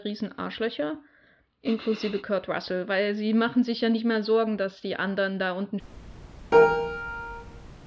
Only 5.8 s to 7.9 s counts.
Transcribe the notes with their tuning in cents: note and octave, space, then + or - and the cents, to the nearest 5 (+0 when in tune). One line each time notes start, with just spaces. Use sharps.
A#4 +0 G5 +35